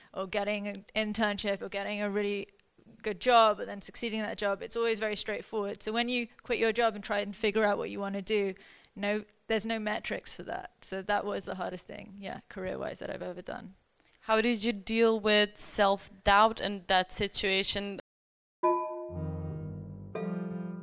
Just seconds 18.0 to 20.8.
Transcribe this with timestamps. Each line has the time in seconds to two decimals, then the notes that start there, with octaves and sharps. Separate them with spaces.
18.63 F4 D#5 A5
19.11 F2 D#3
19.56 G1
20.15 F3 G3 A4 E5 F5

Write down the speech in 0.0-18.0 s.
or getting an internship or getting a really good job and then succeeding in that job. It's always very straightforward. So when you quit your job and try and figure out what you want to do, no, there's no metrics for that. So that was the hardest thing, yeah, career-wise that I've ever done. How did you deal with self doubt in that situation?